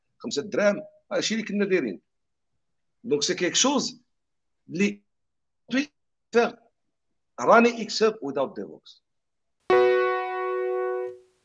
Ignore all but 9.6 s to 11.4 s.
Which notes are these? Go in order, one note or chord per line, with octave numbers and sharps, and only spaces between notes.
F#4 B4